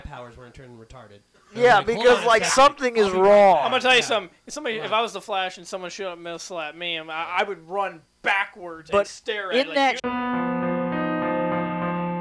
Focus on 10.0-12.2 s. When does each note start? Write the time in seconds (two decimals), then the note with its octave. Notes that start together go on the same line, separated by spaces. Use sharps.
10.04 B3
10.33 F3
10.62 F3
10.92 D#4
11.22 F3
11.52 F3
11.82 F3